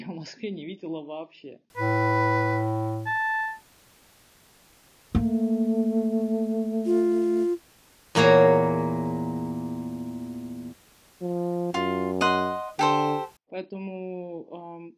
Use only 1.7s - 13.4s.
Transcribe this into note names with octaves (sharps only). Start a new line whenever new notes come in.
A2 B4
A5
A3 A#3
F4
E2 A#2 A#3 C#5 A#5
F3
F#2 F4
D#5 F#5 C6
D3 G4 A4 C5